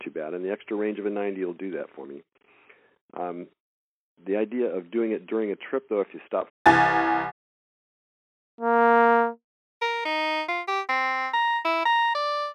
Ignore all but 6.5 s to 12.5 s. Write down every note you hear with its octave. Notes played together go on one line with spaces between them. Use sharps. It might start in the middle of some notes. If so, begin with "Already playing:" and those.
C2 E3 G#5 A6
A#3
A#4
D#4
F4
G4
C4
A#5
E4
A#5
D5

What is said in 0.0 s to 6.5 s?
too bad. And the extra range of a 90 will do that for me. Um the idea of doing it during a trip though if you stop